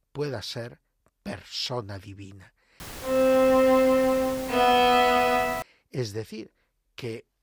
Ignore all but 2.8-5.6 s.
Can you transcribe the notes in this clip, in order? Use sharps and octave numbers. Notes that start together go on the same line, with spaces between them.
C4
B3 E5